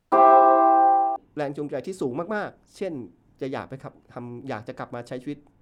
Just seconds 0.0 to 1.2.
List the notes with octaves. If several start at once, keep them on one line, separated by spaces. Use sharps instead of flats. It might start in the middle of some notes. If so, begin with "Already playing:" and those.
E4 G4 C5 E5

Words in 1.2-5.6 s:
แรงจูงใจที่สูงมากๆ เช่นจะอยากไปขับทำอยากจะกลับมาใช้ชีวิต